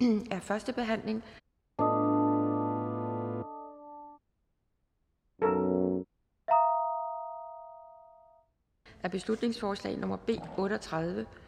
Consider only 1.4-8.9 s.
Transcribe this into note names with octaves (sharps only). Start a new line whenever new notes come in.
A2 B3 D4 F4 A4 D#5 D#6
B1 F#2 A4 A#4
E5 F5 A#5 D#6